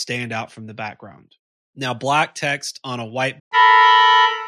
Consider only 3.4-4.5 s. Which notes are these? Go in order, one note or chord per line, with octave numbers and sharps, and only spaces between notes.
A4 A#4 B5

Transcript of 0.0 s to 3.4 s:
stand out from the background. Now, black text on a white